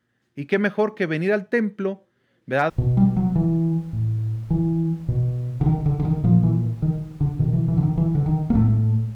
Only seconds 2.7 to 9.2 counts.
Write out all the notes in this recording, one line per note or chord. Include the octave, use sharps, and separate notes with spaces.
B2
G3
F#3
E3
A2
E3
B2
D3
D#3
D3
D3
D#3
A#2 F3
E3
D#3
D3
B2 D#3
E3
E3
D3
D#3
E3
D3
D#3
A#3
A2 A3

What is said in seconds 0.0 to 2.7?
Y qué mejor que venir al templo ¿verdad?